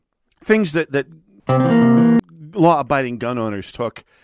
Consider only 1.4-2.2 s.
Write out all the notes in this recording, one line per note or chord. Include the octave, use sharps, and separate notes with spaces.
C3 C4
C4
E3
A#3
C3
E3